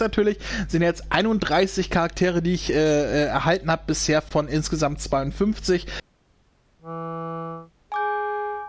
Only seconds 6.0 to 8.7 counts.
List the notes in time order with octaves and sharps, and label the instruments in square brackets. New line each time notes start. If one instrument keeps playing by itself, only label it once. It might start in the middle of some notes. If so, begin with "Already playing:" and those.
[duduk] E3
[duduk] G#4 [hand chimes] G#5 D6 G6